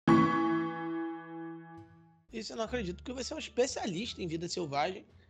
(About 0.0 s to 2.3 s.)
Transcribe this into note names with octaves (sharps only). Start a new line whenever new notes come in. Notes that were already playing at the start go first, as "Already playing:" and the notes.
E3 C#6 B6